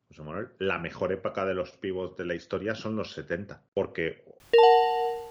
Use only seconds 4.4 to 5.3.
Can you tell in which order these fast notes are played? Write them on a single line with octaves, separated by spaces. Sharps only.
A#4 A5 F#5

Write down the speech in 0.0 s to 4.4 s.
José Manuel, la mejor época de los pivots de la historia son los 70, porque